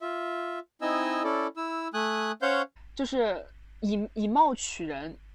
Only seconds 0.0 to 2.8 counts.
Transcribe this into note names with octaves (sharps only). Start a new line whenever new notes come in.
F4 E5
C4 D#4 E4 D#5 G#5 E6
C#4 E4 A4 D5
E4 E6
A3 G#5 D#6 F#6
C#4 C5 C#5 F5 F#5 G6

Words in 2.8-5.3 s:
就是以以貌取人